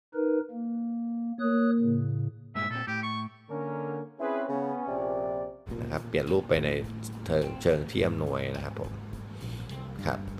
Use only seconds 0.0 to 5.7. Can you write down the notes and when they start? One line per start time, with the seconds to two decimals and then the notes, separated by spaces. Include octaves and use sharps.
0.15 D#4 A#4 B4
0.51 A#3
1.39 A#3 C#5 D#6 F#6
1.80 A2 C#3
2.55 G2 A#2 G#3 E5
2.70 A#2 C4 A4
2.87 A2 G4
3.03 C#6
3.50 D3 A#3 C#4 A#4
4.20 C4 C#4 E4 G#4 B4
4.49 C#3 B3
4.87 A#1 C3 D5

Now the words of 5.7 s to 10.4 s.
นะครับเปลี่ยนรูปไปในเชิงที่อำนวยนะครับผมครับ